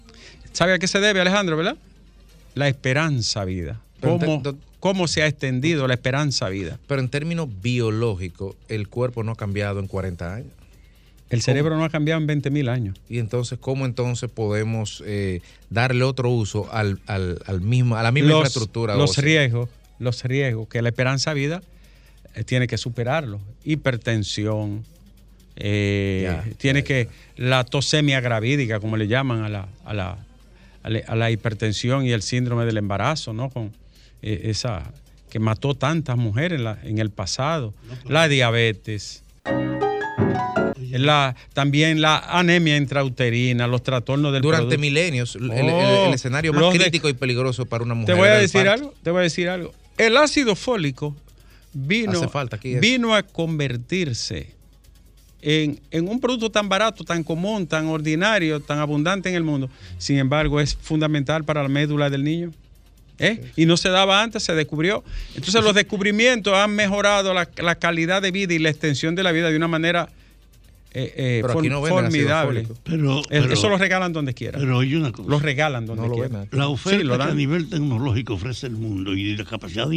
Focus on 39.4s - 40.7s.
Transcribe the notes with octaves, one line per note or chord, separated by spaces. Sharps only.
C2 D#4 C#5 A#6
G#4 G5
A5 G#6
C2 A2 E3 F#3 G3
F#5 B5
D#1 F#3 A3 C#4 E5 F6